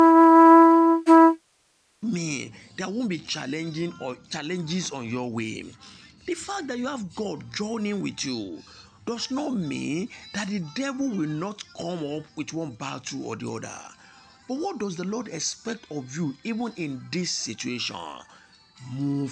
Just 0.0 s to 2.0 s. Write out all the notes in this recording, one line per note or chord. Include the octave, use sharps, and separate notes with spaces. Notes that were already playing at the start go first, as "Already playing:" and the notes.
Already playing: E4
E4